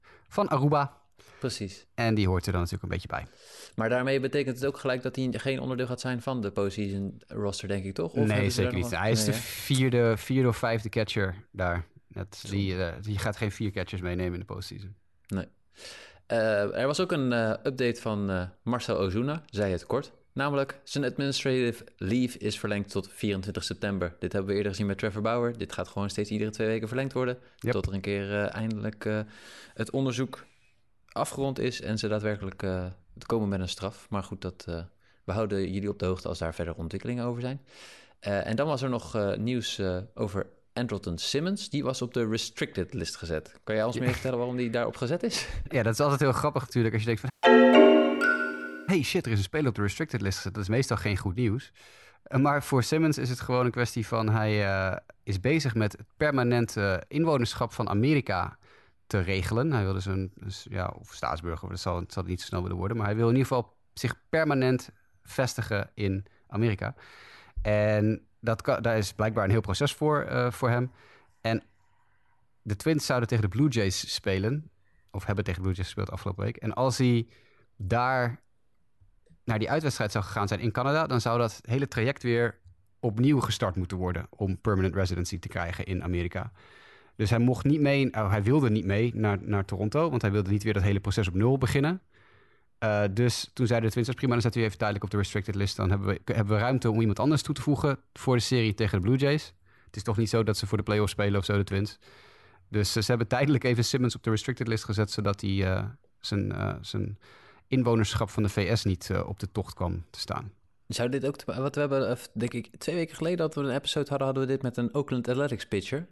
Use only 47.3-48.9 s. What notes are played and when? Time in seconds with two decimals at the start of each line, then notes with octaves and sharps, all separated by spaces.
47.43 B3 F#4 A4 C5 F5 A5
47.73 D4 D#4 G4 C#5 D#5
48.21 F6 F#6